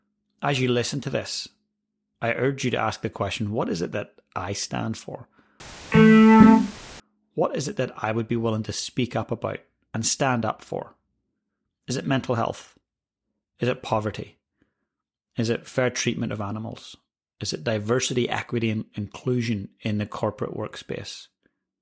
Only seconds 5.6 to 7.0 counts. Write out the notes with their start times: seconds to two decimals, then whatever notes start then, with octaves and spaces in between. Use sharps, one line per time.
5.94 E3 A3
6.40 G3 C4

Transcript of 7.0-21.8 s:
What is it that I would be willing to speak up about and stand up for? Is it mental health? Is it poverty? Is it fair treatment of animals? Is it diversity, equity, and inclusion in the corporate workspace?